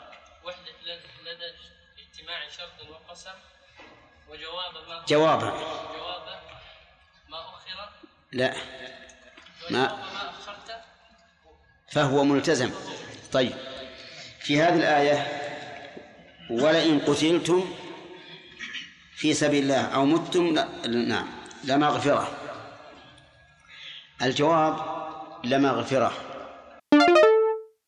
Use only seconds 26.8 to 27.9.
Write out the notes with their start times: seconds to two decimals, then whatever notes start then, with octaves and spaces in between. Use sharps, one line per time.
26.92 D4
27.00 F5
27.08 F4
27.15 D#5
27.23 A4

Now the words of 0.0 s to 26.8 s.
وحدة لد- لدى اجتماع شرط وقسم وجواب ما جوابا. جواب. ما أخر؟ لا. ما ما أخرت؟ فهو ملتزم. طيب. في هذه الآية ولئن قتلتم في سبيل الله أو متم نعم لمغفرة الجواب لمغفرة